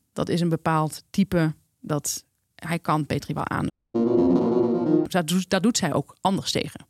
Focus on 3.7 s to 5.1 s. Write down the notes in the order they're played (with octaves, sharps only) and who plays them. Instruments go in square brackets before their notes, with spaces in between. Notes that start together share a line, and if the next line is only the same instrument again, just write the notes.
[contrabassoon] A#2
B2
F2
F#2
B2
A#2
B2
A#2
F3
D#3